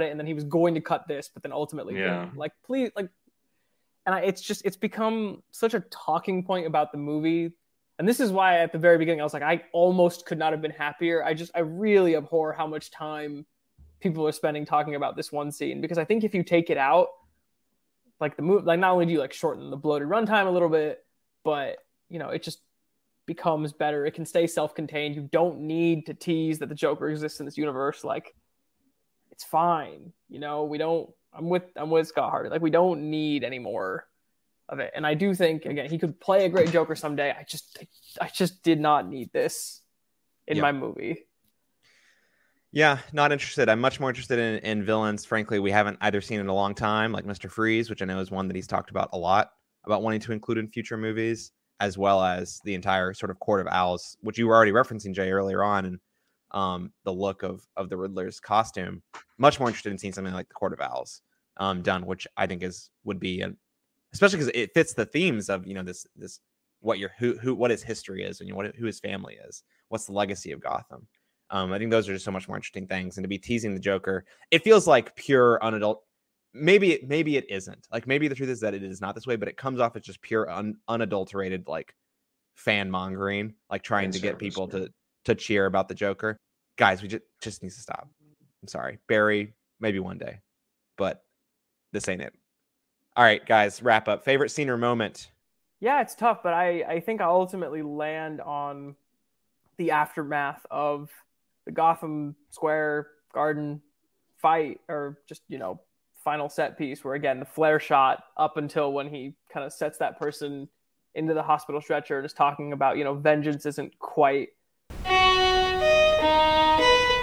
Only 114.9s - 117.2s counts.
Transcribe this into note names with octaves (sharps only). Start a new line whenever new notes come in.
F#4
D#5
D#4
B4